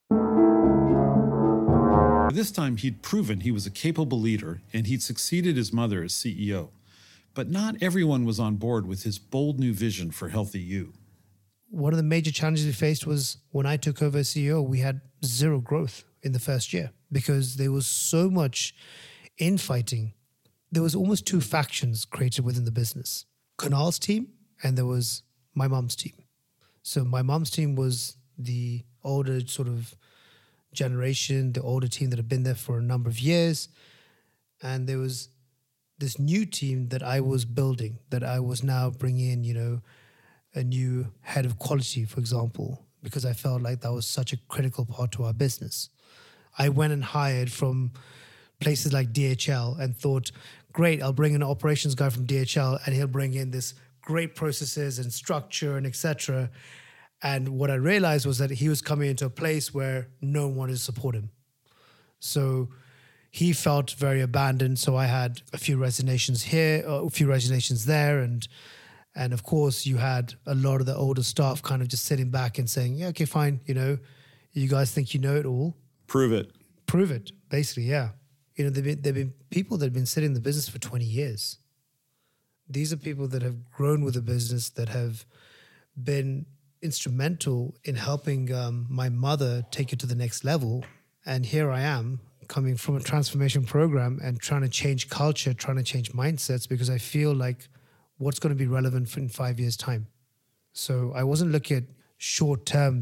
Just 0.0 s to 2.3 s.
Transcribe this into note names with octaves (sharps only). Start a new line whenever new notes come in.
B2 D#3 A3
E4
C#2
C#2 A2 C#3
A3
F#2 A2
E4
D#2 G#2
D#2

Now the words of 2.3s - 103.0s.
this time, he'd proven he was a capable leader and he'd succeeded his mother as CEO. But not everyone was on board with his bold new vision for Healthy U. One of the major challenges we faced was when I took over as CEO, we had zero growth in the first year because there was so much infighting. There was almost two factions created within the business. Kunaal's team and there was my mom's team. So my mom's team was the older sort of generation, the older team that had been there for a number of years. And there was this new team that I was building, that I was now bringing in, you know, a new head of quality, for example, because I felt like that was such a critical part to our business. I went and hired from places like DHL and thought, great, I'll bring an operations guy from DHL and he'll bring in this great processes and structure and etc. And what I realized was that he was coming into a place where no one wanted to support him. So he felt very abandoned. So I had a few resignations here, a few resignations there, and and of course you had a lot of the older staff kind of just sitting back and saying, "Yeah, okay, fine. You know, you guys think you know it all. Prove it. Prove it." Basically, yeah. You know, there've been there've been people that have been sitting in the business for twenty years. These are people that have grown with the business that have been instrumental in helping um, my mother take it to the next level. And here I am coming from a transformation program and trying to change culture, trying to change mindsets because I feel like what's going to be relevant in five years' time. So I wasn't looking at short term